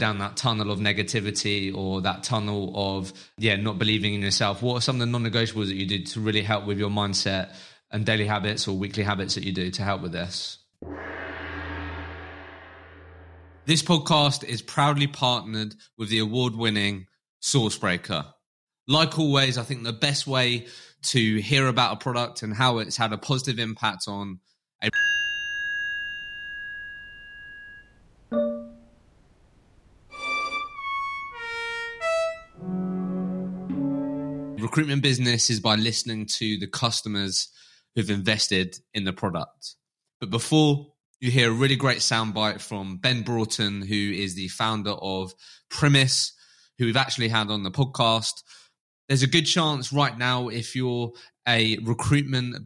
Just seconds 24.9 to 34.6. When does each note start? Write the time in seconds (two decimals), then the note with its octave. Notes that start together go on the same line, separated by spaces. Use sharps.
24.93 G#6 F7
28.32 A#3 D5
30.13 D6
30.75 C#6
31.34 A#4
32.01 E5
32.53 C#3 E3 F#3
33.70 D3 C#4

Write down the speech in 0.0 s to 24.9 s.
down that tunnel of negativity or that tunnel of, yeah, not believing in yourself. What are some of the non negotiables that you do to really help with your mindset and daily habits or weekly habits that you do to help with this? This podcast is proudly partnered with the award winning Sourcebreaker. Like always, I think the best way to hear about a product and how it's had a positive impact on a